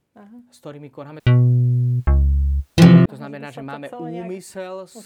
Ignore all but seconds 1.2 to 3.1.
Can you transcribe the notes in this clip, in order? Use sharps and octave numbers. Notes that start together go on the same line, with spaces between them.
B2
C#2
C3 E3 F3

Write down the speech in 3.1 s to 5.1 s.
To Aha, znamená, že, že máme úmysel,